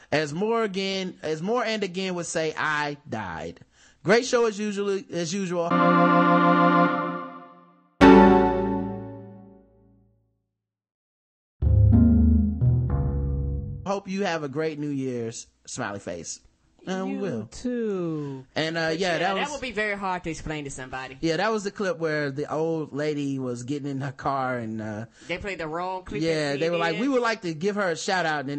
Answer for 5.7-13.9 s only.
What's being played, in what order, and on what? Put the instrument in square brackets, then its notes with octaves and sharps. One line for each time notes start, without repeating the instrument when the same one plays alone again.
[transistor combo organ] F3 C4 D4
[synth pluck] A1 G3 C#4 F#4 A4 A5
[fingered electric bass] D2 G#2
D#2 G#3 A#3 C4
E2 B2
G1 C#2